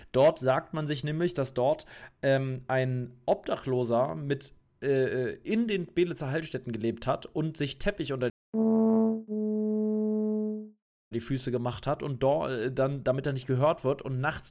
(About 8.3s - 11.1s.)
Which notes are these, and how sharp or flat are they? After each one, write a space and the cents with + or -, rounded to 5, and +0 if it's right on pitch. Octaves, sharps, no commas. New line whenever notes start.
A3 +20
A3 -45